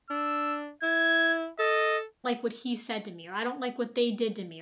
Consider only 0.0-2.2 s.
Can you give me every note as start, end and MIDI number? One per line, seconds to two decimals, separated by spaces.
0.10 0.70 62
0.10 0.59 88
0.83 1.48 64
0.83 1.34 92
1.59 2.03 69
1.59 1.98 75